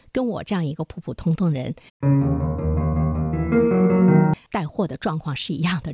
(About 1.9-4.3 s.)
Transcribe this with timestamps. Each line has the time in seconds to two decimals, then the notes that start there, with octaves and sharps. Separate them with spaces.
2.03 C#3
2.21 D#2
2.40 D#2
2.58 D#2
2.77 D#2
2.96 D#2
3.15 D#2
3.33 E3
3.52 A#3
3.71 F#3
3.90 F#3
4.08 D#3